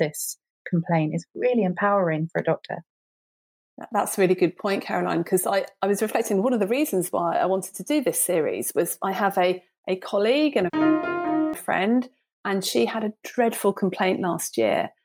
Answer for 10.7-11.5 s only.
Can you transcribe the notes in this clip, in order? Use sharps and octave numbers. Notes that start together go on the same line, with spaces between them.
D#4
F4
F4
D#4